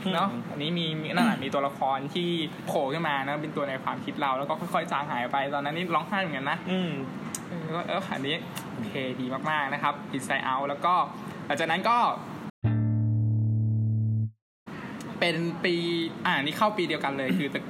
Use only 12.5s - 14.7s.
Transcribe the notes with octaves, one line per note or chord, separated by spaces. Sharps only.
A2 A3 D4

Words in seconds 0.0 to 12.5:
เนาะอันนี้มีมีนั่นแหละมีตัวละครที่โผล่ขึ้นมานะเป็นตัวในความคิดเราแล้วก็ค่อยๆจางหายไปตอนนั้นนี่ร้องไห้เหมือนกันนะอืมเออเอออันนี้ โอเคดีมากๆนะครับ Inside Out แล้วก็ หลังจากนั้นก็